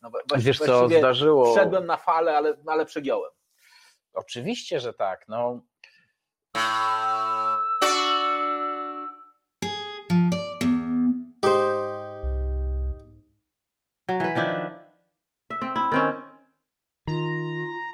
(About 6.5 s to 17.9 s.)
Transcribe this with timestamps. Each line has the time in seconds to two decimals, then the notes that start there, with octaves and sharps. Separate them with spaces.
6.55 A2 E6
7.81 D4 F#4 D5
9.62 G#4
10.10 F3
10.32 D5
10.61 E2
11.43 G#2 D#4 G4 C5
12.23 C2
14.09 F#3
14.20 E3 B4
14.35 D#3 F3 D4 E4
15.50 E5
15.62 C4
15.76 E4
15.92 D#3 C4 C#4
17.07 D#3 F4 A#5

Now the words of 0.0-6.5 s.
No, Wiesz co, zdarzyło. Wszedłem na falę, ale, ale przegiąłem. Oczywiście, że tak. No,